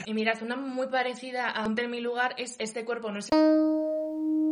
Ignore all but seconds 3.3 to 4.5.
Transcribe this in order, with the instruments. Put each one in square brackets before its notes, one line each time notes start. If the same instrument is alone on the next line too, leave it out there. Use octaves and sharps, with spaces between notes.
[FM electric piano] D#4